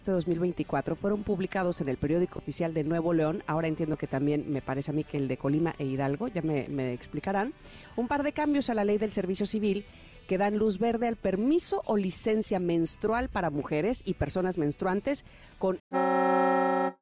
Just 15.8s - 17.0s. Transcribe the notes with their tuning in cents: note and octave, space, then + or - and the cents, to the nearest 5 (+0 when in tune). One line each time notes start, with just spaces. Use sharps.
F#3 +25 C4 +40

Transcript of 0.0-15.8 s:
este 2024 fueron publicados en el periódico oficial de Nuevo León, ahora entiendo que también me parece a mí que el de Colima e Hidalgo, ya me, explicarán, un par de cambios a la ley del servicio civil que dan luz verde al permiso o licencia menstrual para mujeres y personas menstruantes con